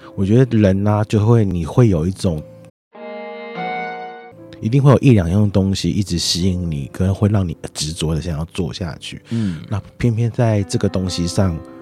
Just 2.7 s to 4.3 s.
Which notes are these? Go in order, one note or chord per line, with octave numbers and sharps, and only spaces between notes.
G#3 A#3
F3 F#5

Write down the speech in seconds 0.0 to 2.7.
我觉得人呢、啊、就会你会有一种，